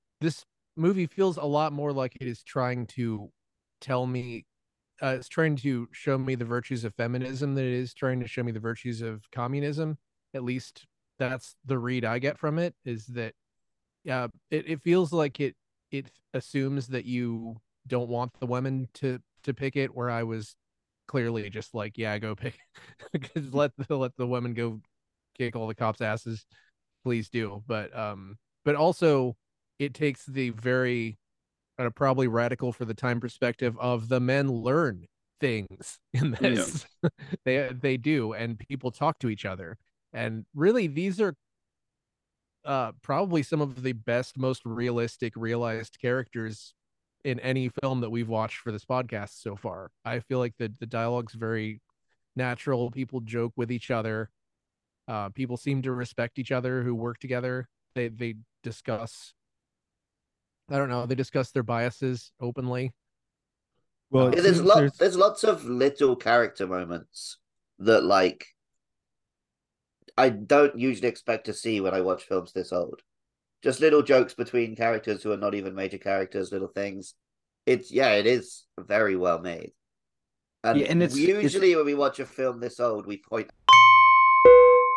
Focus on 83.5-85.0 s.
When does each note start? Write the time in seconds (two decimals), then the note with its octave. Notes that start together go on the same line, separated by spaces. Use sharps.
83.69 C6 C#7
84.45 B4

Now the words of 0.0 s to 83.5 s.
This movie feels a lot more like it is trying to tell me uh, it's trying to show me the virtues of feminism than it is trying to show me the virtues of communism. At least that's the read i get from it is that yeah it, it feels like it it assumes that you don't want the women to to pick it where i was clearly just like yeah go pick let the let the women go kick all the cops asses please do but um but also it takes the very uh, probably radical for the time perspective of the men learn things in this they they do and people talk to each other and really these are uh probably some of the best most realistic realized characters in any film that we've watched for this podcast so far. I feel like the the dialogue's very natural. People joke with each other. Uh, people seem to respect each other who work together. They they discuss. I don't know. They discuss their biases openly. Well, Yeah, there's lot, there's- there's lots of little character moments that like I don't usually expect to see when I watch films this old. Just little jokes between characters who are not even major characters, little things. It's yeah, it is very well made. And, Yeah, and it's- it's- usually when we watch a film this old, we point